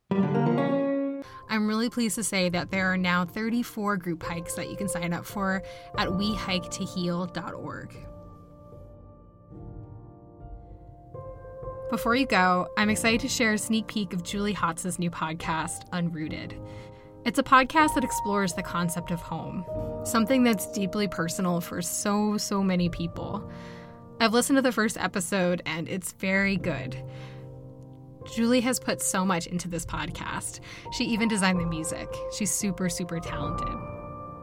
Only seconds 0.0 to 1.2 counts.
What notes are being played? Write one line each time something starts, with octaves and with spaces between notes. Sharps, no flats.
G3
D3
A#3
F3
C#4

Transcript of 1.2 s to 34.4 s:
I'm really pleased to say that there are now 34 group hikes that you can sign up for at wehiketoheal.org. Before you go, I'm excited to share a sneak peek of Julie Hotz's new podcast, Unrooted. It's a podcast that explores the concept of home, something that's deeply personal for so, so many people. I've listened to the first episode and it's very good. Julie has put so much into this podcast. She even designed the music. She's super, super talented.